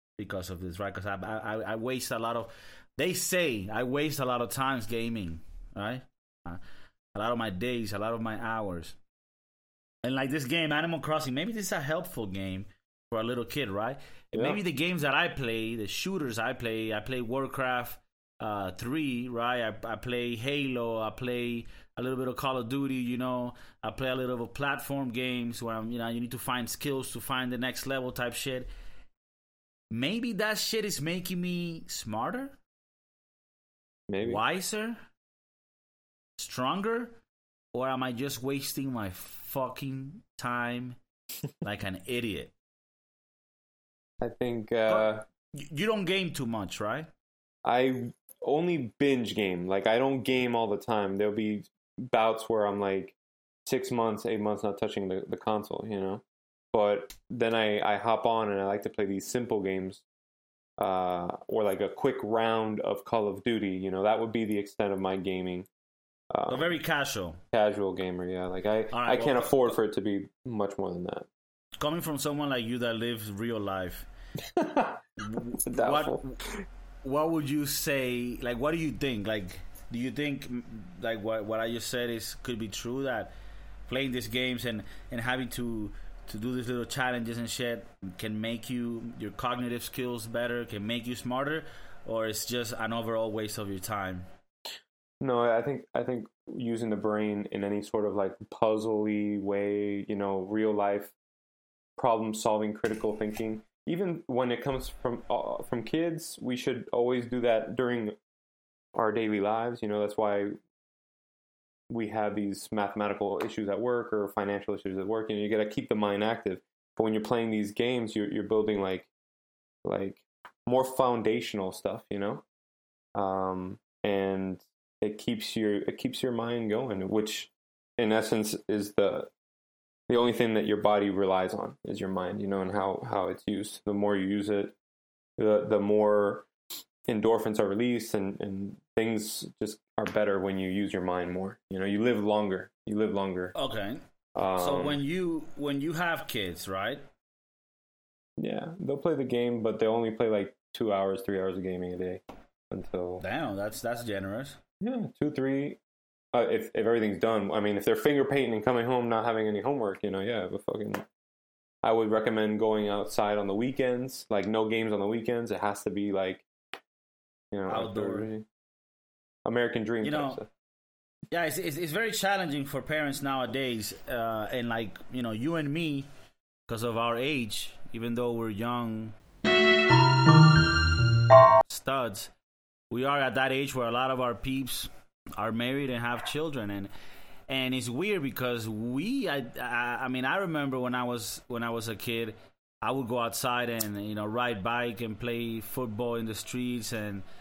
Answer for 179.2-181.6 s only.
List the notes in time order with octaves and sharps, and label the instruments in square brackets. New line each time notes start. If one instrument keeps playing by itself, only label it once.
[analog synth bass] A3 [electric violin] F#4 E5
[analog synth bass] C3 [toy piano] E4 A#5 B5 [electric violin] F6
[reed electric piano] D#3 [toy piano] E4 D6
[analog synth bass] E2 [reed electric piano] G6
[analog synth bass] A#2
[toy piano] E5 C6 [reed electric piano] G5 A#5 C#6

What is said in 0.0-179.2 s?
because of this, right? Because I, I I waste a lot of. They say I waste a lot of times gaming, right? Uh, a lot of my days, a lot of my hours. And like this game, Animal Crossing, maybe this is a helpful game for a little kid, right? Yeah. Maybe the games that I play, the shooters I play, I play Warcraft uh, 3, right? I, I play Halo, I play a little bit of Call of Duty, you know. I play a little of platform games where I'm, you know, you need to find skills to find the next level type shit. Maybe that shit is making me smarter, maybe wiser, stronger, or am I just wasting my fucking time like an idiot? I think uh, you don't game too much, right? I only binge game. Like I don't game all the time. There'll be bouts where I'm like six months, eight months not touching the, the console, you know. But then I, I hop on and I like to play these simple games, uh, or like a quick round of Call of Duty. You know, that would be the extent of my gaming. Um, a very casual, casual gamer. Yeah, like I, right, I can't well, afford for it to be much more than that. Coming from someone like you that lives real life, what what would you say? Like, what do you think? Like, do you think like what what I just said is could be true that playing these games and and having to to do these little challenges and shit can make you your cognitive skills better, can make you smarter, or it's just an overall waste of your time? No, I think I think using the brain in any sort of like puzzly way, you know, real life problem solving, critical thinking. Even when it comes from uh, from kids, we should always do that during our daily lives. You know, that's why we have these mathematical issues at work or financial issues at work, and you got to keep the mind active. but when you're playing these games, you're you're building like like more foundational stuff, you know, um, and it keeps your it keeps your mind going, which in essence is the the only thing that your body relies on is your mind, you know, and how how it's used. The more you use it, the the more endorphins are released and, and things just are better when you use your mind more. You know, you live longer. You live longer. Okay. Um, so when you when you have kids, right? Yeah, they'll play the game, but they only play like two hours, three hours of gaming a day until. Damn, that's that's generous. Yeah, two, three. Uh, if if everything's done, I mean, if they're finger painting and coming home not having any homework, you know, yeah, but fucking. I would recommend going outside on the weekends. Like no games on the weekends. It has to be like, you know, outdoor. American Dream. You know, yeah, it's, it's, it's very challenging for parents nowadays, uh, and like you know, you and me, because of our age, even though we're young